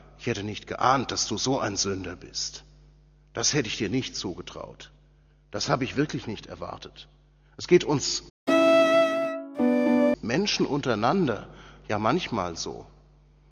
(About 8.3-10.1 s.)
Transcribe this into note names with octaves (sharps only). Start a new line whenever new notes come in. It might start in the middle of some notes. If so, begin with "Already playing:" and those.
C#4 E4 E5
B3 D4 D5
B3 D4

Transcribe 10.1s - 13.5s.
Menschen untereinander ja manchmal so.